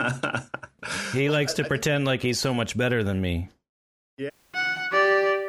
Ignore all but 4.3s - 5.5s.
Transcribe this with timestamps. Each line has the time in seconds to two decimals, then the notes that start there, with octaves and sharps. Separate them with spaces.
4.55 F#5
4.92 G4 D5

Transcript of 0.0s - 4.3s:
He likes to pretend like he's so much better than me, Yeah.